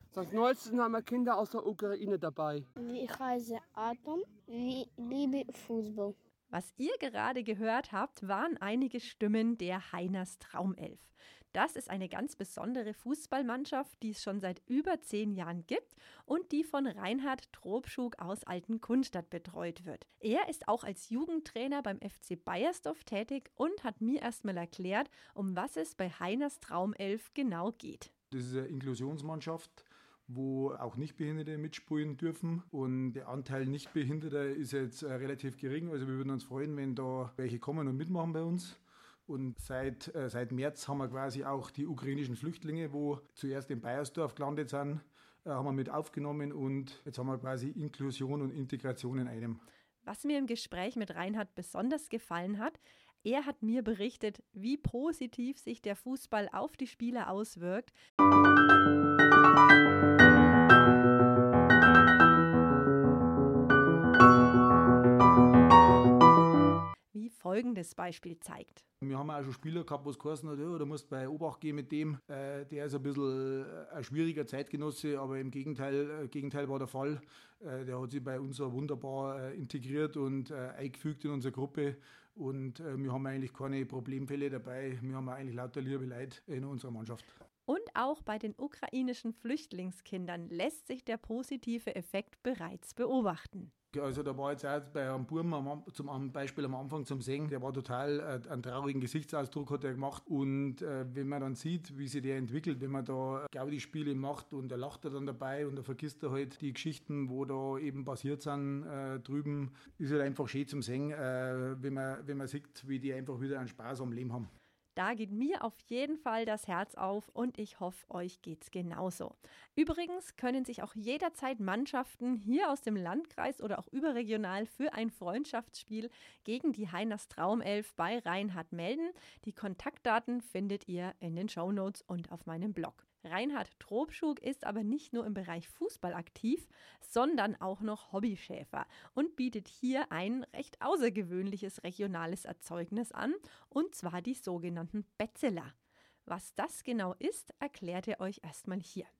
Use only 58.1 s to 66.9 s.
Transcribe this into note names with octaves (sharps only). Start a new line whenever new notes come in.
G2 B5 D6
B5 D6
D3
D6 F#6
G2 E6 G6
G2 E6 G6
D3
D3
D3 F#6 A#6
D6 F#6
D3
C#6 E6
D3 B5 D6
D3 G6 B6
G2
D3
E2 F#6 A#6
E2
E2
B2 E6 G6
B2
B2
B2
B2
E2
E2 F#6 A#6
E6 G6
E2
E6 G6
E2 F#6 A#6
E3 E6 G6
E3
E2
C#3
C#3
E2
E2
C#3
E2
C#3 D6 F#6
E3
E2
F#6
B2 C#6 E6
E2
B2
E2
B2
B2
E2 B5 D6
B2
E2
E2 A#5 C#6
B2
B2
E3 B5 D6
E3
G2